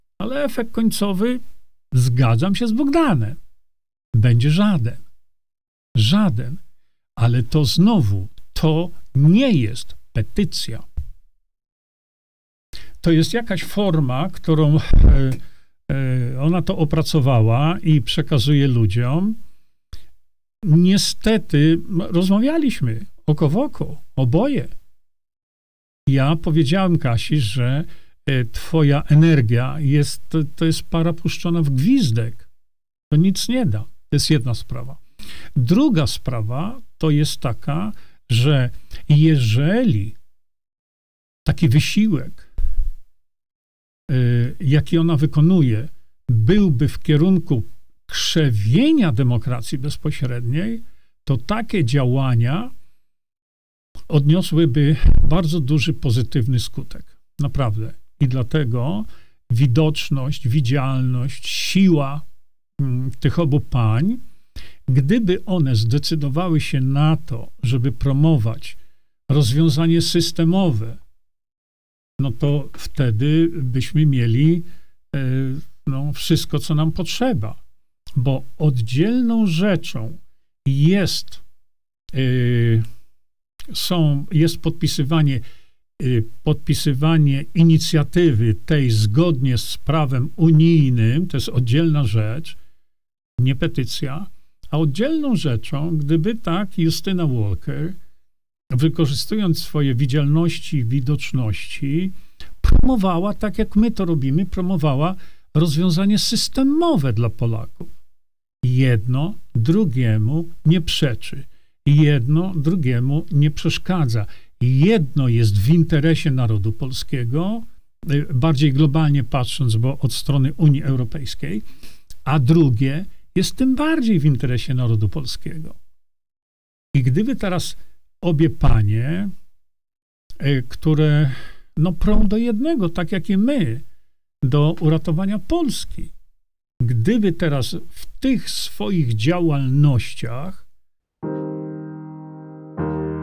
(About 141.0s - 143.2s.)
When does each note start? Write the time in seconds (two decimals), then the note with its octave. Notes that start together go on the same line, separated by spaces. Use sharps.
141.23 D#3 G3 C4
142.77 D#2 D#3 G3